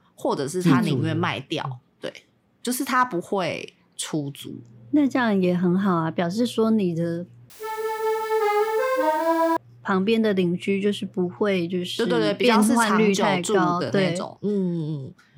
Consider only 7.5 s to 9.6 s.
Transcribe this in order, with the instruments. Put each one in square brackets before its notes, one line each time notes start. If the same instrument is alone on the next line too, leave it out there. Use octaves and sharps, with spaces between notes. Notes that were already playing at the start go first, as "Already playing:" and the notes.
[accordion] A4
A4
A4
A4
G#4
A4
C5
D#4
E4